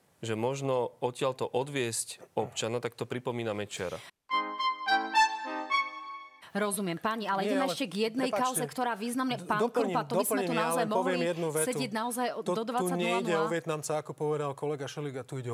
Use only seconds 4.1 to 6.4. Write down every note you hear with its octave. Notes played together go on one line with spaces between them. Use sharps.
G#3 C4 D#4 C6
C6
A3 C#4 E4 G5
A5
C4 D#4 G4
C#6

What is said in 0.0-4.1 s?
že možno odtiaľto odviesť občana, tak to pripomína Mečera.